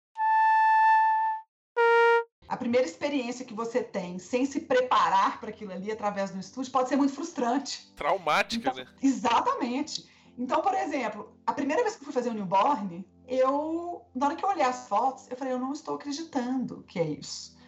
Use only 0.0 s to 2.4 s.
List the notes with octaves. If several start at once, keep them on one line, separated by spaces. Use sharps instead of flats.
A5
A#4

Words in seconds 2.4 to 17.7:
A primeira experiência que você tem sem se preparar para aquilo ali através do estúdio pode ser muito frustrante. Traumática, então, né? Exatamente. Então, por exemplo, a primeira vez que eu fui fazer o newborn, eu, na hora que eu olhei as fotos, eu falei, eu não estou acreditando que é isso.